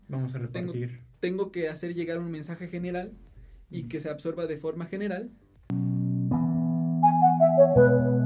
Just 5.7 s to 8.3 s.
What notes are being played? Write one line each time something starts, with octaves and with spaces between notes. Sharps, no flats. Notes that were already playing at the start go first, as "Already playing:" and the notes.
Already playing: B2 F#3 C#4
E3 B3
G#5
F#5
E5
C#5
B2 G#3 B3 B4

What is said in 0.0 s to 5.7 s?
Vamos a repartir. tengo que hacer llegar un mensaje general y que se absorba de forma general